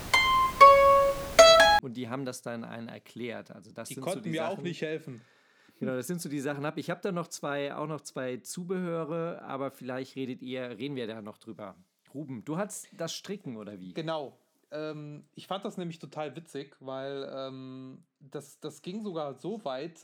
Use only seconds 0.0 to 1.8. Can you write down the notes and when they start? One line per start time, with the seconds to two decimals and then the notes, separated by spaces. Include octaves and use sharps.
0.14 C6
0.61 C#5
1.39 E5
1.60 G#5